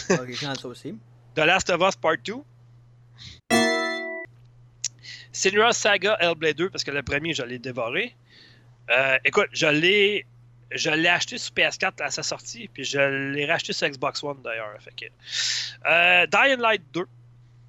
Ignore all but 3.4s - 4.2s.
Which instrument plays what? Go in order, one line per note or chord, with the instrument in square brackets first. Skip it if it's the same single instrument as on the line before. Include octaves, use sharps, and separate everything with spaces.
[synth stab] A#3 [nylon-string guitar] E4 F#4 [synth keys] E5 A6 C7 [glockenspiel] B6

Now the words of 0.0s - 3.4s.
Original, ça aussi. The Last of Us Part 2.